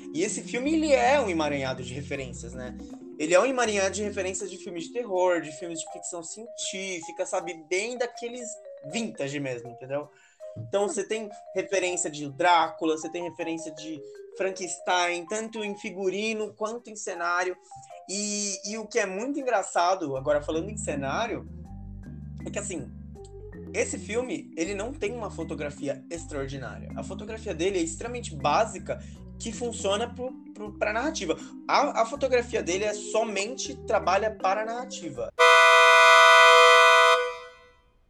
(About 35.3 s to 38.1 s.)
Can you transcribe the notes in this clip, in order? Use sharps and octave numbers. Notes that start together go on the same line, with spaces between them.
B4 E5 C6 D6 D#6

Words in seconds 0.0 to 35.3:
E esse filme, ele é um emaranhado de referências, né? Ele é um emaranhado de referências de filmes de terror, de filmes de ficção científica, sabe? Bem daqueles vintage mesmo, entendeu? Então você tem referência de Drácula, você tem referência de Frankenstein, tanto em figurino quanto em cenário. E, e o que é muito engraçado, agora falando em cenário, é que assim, esse filme, ele não tem uma fotografia extraordinária. A fotografia dele é extremamente básica que funciona para a narrativa. A, fotografia dele é somente trabalha para a narrativa.